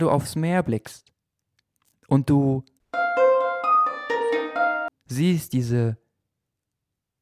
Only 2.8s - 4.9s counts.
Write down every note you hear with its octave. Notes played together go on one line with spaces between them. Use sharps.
F5
C5
F5
D#6
D5
A#4
D#4
F5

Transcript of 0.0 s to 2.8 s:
du aufs Meer blickst und du